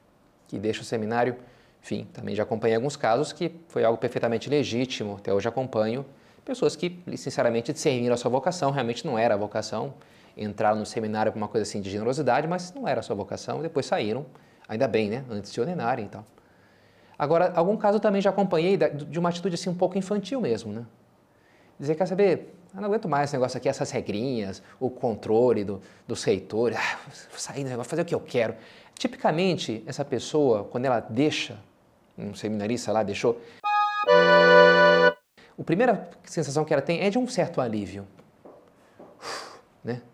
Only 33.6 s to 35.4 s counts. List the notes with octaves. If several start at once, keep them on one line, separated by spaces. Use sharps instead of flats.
G#5 D#6
F2 B4 D5 F#6